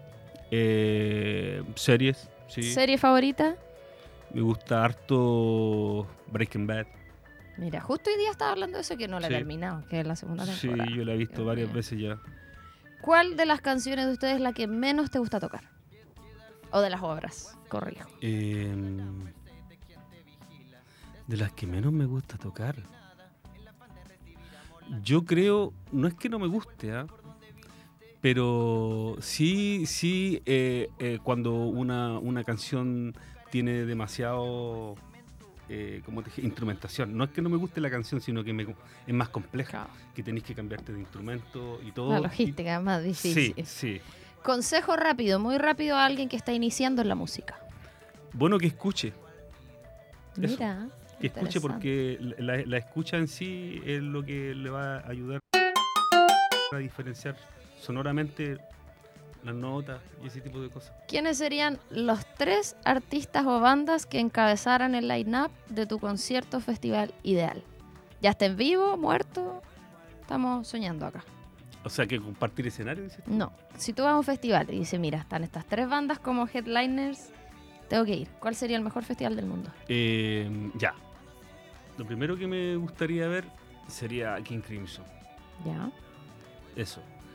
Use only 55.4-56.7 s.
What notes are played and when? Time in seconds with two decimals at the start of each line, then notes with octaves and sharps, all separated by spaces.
55.54 F#4
55.76 C6
55.96 D#6
56.12 F4
56.29 G5
56.52 B4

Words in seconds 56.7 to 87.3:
a diferenciar sonoramente las notas y ese tipo de cosas. ¿Quiénes serían los tres artistas o bandas que encabezaran el line-up de tu concierto festival ideal? ¿Ya está en vivo, muerto? Estamos soñando acá. O sea, que compartir escenario, dices tú? No, si tú vas a un festival y dices, mira, están estas tres bandas como headliners, tengo que ir. ¿Cuál sería el mejor festival del mundo? Eh, ya. Lo primero que me gustaría ver sería King Crimson. Ya. Eso.